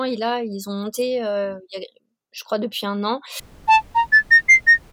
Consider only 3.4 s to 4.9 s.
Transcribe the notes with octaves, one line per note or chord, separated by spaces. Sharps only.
A5
A#5
A6
A#6
C7
A#6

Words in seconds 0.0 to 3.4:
Et là, ils ont monté, euh, je crois depuis un an,